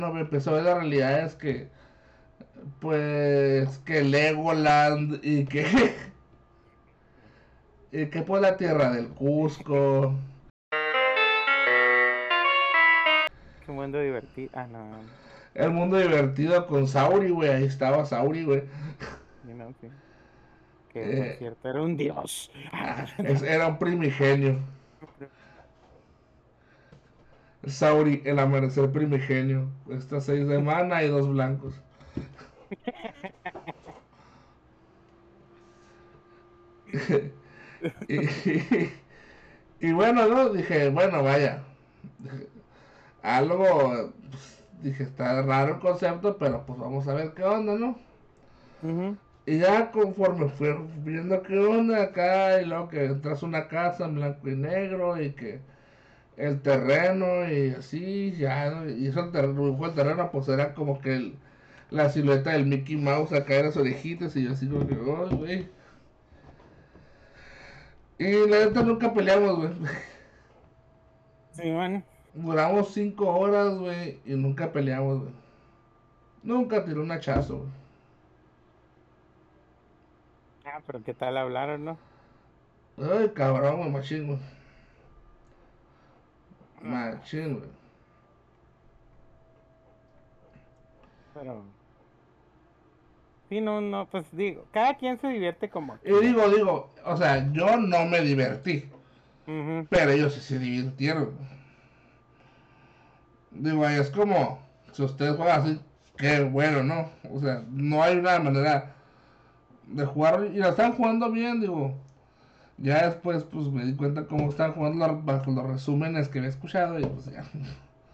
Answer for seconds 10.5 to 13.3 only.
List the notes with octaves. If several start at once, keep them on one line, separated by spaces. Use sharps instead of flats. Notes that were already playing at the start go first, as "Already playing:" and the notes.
D#3
C4
A4
C#4
B2
F4
C#5
E4
D#4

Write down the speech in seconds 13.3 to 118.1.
Qué mundo divertido. Ah, no. El mundo divertido con Sauri, güey. Ahí estaba Sauri, güey. Que por eh, cierto era un dios. era un primigenio. Sauri, el amanecer primigenio. Estas seis de mana y dos blancos. y, bueno, ¿no? Dije, bueno, vaya. algo, pues, dije, está raro el concepto, pero pues vamos a ver qué onda, ¿no? Y ya conforme fui viendo qué onda acá, y luego que entras a una casa en blanco y negro, y que el terreno y así, ya, y eso el terreno, el terreno, pues era como que el, la silueta del Mickey Mouse acá en las orejitas y yo así como que, oh, güey. Y la neta nunca peleamos, güey. Sí, bueno. Duramos cinco horas, güey, y nunca peleamos, güey. Nunca tiró un hachazo, güey. Ah, pero ¿qué tal hablaron, no? Ay, cabrón, güey, machín, güey. Machín, güey. Pero. Sí, no, no, pues digo, cada quien se divierte como. Y digo, digo, o sea, yo no me divertí. Pero ellos sí se divirtieron. Digo, es como, si ustedes juegan así, qué bueno, ¿no? O sea, no hay una manera de jugar y la están jugando bien, digo. Ya después, pues me di cuenta cómo están jugando bajo los resúmenes que había escuchado y pues ya.